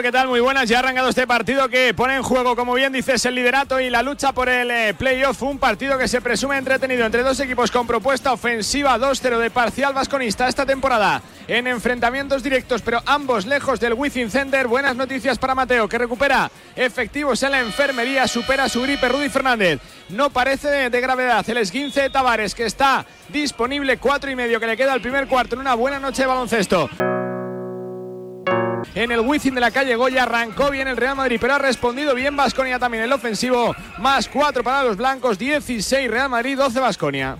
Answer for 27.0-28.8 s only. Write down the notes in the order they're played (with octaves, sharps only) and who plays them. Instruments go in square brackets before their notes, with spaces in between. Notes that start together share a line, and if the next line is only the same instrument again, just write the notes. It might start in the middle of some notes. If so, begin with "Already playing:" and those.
Already playing: [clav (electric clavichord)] B2 F#3 D#5
A#2 F#3 C#5